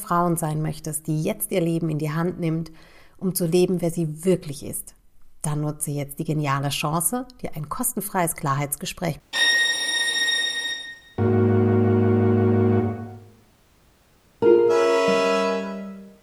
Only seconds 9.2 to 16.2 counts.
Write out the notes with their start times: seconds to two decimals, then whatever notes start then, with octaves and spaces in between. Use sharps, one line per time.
9.36 A#6
11.18 G#2 A#3 F#4
14.42 F4 G#4 A#4
14.70 C#4 B4 E5
15.04 G3 D#5 B6